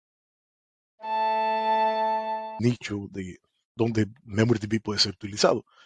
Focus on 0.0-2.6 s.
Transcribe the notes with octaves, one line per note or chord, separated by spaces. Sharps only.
A3 A5